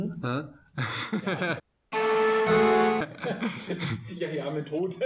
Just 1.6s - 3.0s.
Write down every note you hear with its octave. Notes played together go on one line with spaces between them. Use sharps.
A3 A#3 A4
A3 F#4 G#4 C5 F#5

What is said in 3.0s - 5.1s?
Ja, ja, Methode.